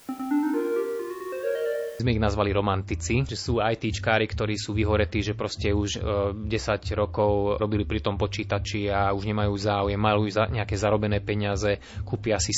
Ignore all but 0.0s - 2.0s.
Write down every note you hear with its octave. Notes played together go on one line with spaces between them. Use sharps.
C4
C4
D4
D#4
F4 A#4
G4
F4
F#4
F#4
C5
A#4 C#5
D#5
D5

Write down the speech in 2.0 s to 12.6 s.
sme ich nazvali romantici, že sú ITčkári, ktorí sú vyhoretí, že proste už e, 10 rokov robili pri tom počítači a už nemajú záujem, majú za nejaké zarobené peniaze, kúpia si